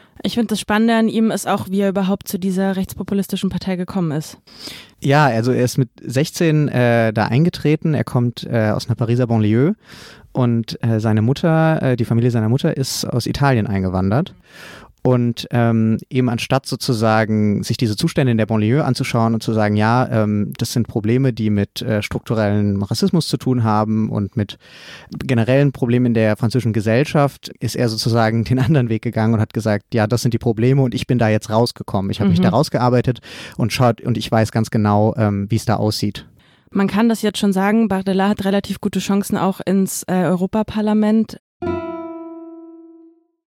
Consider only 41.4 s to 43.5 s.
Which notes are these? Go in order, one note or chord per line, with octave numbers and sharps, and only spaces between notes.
E4 F4